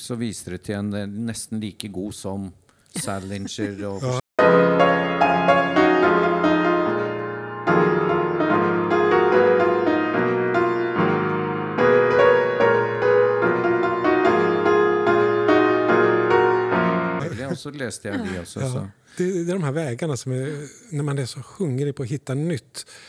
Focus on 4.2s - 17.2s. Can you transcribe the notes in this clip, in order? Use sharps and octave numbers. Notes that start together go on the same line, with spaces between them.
F2 C#3 F3 G#3 B4 D#5
C#5 F5
F#2 C#3 F3 F5 G#5
C#5 F5
D#4 F#4
F2 F3 G#3 F4
F4
D#4
F4
A#2 G#3
F2 D#3 F#3 A#3 F4 G#4
F4
D#4
G#2 F3 A#3 F4
F4 G#4
F#4 A#4
G#2 F#3 A#3 G#4 B4
F4
D#4
B2 F#3 A#3
F4
G#2 D#3 F#3 A#3
B2 A#3 G#4 B4
B4
A#4 C#5
A#2 G#3 A#4 C#5
G#4 B4
B2 F#3 A#3 F4
F4
F4
D#4 F#4
G#2 F3 A#3 F4 G#4
F4 G#4
A#2 G#3 F4 G#4
D#4 F#4
A#2 F#3 A#3 F4 G#4
F#4 A#4
F#2 F3 A#3